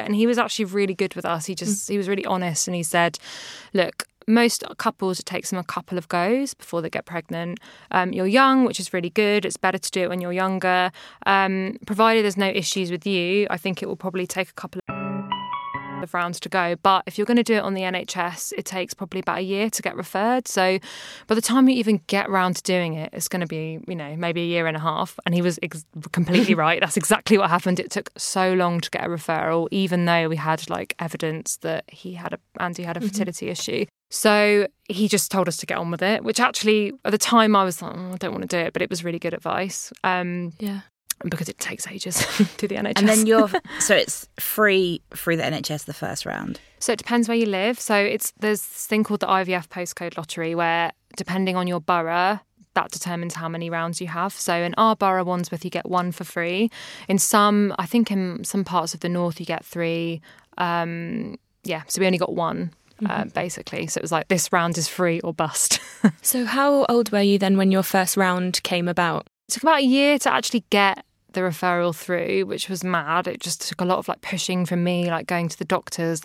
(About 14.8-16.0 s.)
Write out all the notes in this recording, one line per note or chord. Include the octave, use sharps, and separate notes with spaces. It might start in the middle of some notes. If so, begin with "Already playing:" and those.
C#3 G3 C#4 E5
B5
C#6
C#3 G3 C#4 B5